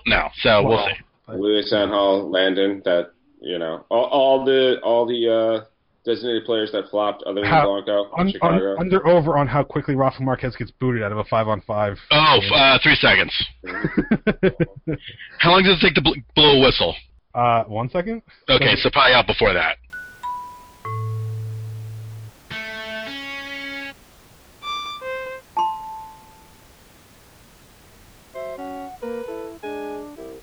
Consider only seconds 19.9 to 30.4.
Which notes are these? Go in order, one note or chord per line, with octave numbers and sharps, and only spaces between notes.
F#6
B5
A2
A3
C#4
D6
C5
A5 C6
F#3 C5 E5
C#4 F#5
A#3 A#4 B4
E4 A4
G#3 D4 G#5
C2 E4 G4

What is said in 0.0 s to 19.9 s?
now? So we'll Well, see. Louis Hall, Landon. That you know, all, all the all the uh, designated players that flopped, other than How- Blanco, Un, Chicago. un, under over on how quickly Rafa Marquez gets booted out of a five on five. Oh, uh, three seconds. How long does it take to bl- blow a whistle? uh, one second. Okay, so probably out before that.